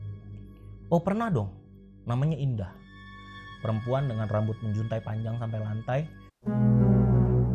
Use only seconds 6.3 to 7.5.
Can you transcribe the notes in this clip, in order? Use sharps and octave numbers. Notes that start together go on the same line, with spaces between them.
B1 B2 G#3
G3
F#3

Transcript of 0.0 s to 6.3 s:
Oh pernah dong, namanya Indah. Perempuan dengan rambut menjuntai panjang sampai lantai,